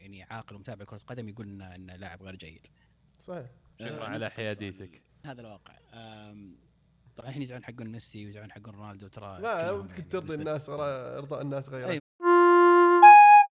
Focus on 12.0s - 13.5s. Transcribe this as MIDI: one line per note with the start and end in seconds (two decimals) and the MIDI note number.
12.23 13.09 65
13.02 13.41 80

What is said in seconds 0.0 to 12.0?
يعني عاقل ومتابع كرة قدم يقول إن إن لاعب غير جيد. صحيح. شكرا على حياديتك. هذا الواقع. طبعا الحين يزعلون حقون ميسي ويزعلون حقون رونالدو ترى لا ودك يعني ترضي الناس إرضاء الناس غير اي